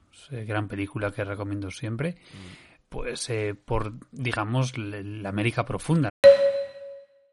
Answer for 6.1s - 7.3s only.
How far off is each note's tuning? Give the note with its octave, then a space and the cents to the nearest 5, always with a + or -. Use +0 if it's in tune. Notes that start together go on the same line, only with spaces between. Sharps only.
C#5 +5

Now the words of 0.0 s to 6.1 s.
gran película que recomiendo siempre, pues eh, por, digamos, la América profunda.